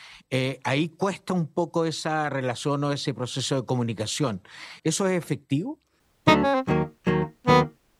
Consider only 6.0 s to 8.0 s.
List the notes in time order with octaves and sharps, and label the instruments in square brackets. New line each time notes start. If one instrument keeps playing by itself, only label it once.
[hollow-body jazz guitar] D2 D3 F#3 A3 [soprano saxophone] D#4
[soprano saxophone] C#4
C4
[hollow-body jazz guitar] D#2 D#3 F#3 A#3
D#2 D#3 F#3 A#3
[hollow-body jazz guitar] D#2 D#3 F#3 A#3 [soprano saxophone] B3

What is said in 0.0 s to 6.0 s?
eh, ahí cuesta un poco esa relación o ese proceso de comunicación. ¿Eso es efectivo?